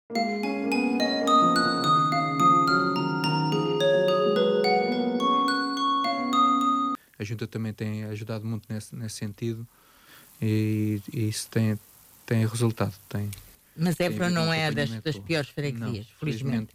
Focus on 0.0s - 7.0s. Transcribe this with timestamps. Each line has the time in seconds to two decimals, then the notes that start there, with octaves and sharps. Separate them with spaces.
0.10 A#3
0.15 G#3 F5
0.43 C#4 G#5
0.64 A#3
0.72 B3 G#5
0.93 B3
1.00 C#4 D#5
1.21 A#3
1.27 D#6
1.42 F3
1.56 F#6
1.63 C#3
1.83 D#3 D#6
2.12 C#3 F5
2.40 F3 D#6
2.68 F#3 F6
2.96 D#3 A#5
3.24 D#3 A#5
3.52 F3 G#4
3.80 C#5
3.94 F#3
4.08 G#4
4.26 G#3
4.36 F#3 B4
4.64 F#5
4.79 A#3
4.87 B3
4.92 A#3 B4
5.20 C#4 C#6
5.48 F#6
5.77 C#6
6.04 C#4 F5
6.18 B3
6.31 C#4 D#6
6.61 D#6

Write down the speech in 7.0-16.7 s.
a Junta também tem ajudado muito nesse, nesse sentido e, e isso tem, tem resultado. Tem, Mas tem Évora não é das, das piores freguesias, Não, felizmente.